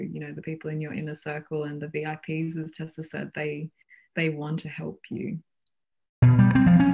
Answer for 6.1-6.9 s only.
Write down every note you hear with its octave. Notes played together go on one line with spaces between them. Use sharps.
B2
G3
C4
F3
C#4